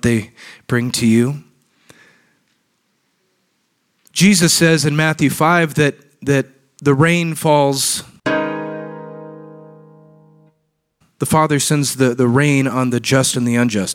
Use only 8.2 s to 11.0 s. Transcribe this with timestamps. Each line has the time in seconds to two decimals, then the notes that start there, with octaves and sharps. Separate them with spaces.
8.26 D#3 G#3 C#4 D#4 A#4 B4